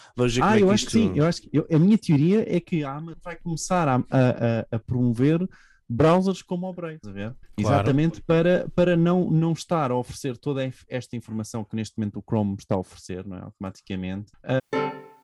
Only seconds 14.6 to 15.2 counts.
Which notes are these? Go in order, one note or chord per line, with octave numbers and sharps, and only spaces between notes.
D3 G3 C4 A4